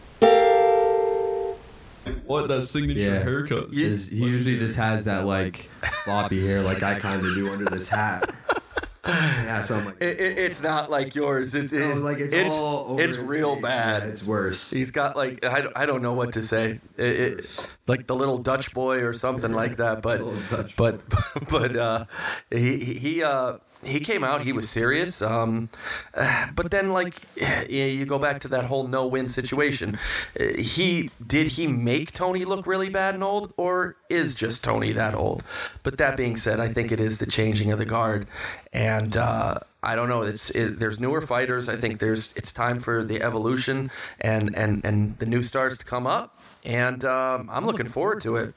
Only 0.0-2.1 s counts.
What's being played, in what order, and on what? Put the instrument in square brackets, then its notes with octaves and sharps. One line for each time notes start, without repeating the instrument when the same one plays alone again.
[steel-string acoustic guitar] G4 A4 A#4 F5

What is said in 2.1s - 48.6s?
Like, what that signature Yeah. haircut? Yeah. Just- he usually just has that like floppy hair, like I kind of do under this hat. yeah, so I'm like, It, it, it's not like yours. It's it, no, like it's, it's all over it's his real face. bad. Yeah, it's worse. He's got like I, don't- I don't know what to say. It, it, like the little Dutch boy or something like that. But Little Dutch but but uh, he he- he uh he came out. He was serious. Um, but then, like, you go back to that whole no-win situation. Uh, he did he make Tony look really bad and old, or is just Tony that old? But that being said, I think it is the changing of the guard, and uh, I don't know. It's it, there's newer fighters. I think there's it's time for the evolution and and and the new stars to come up. And um, I'm looking forward to it.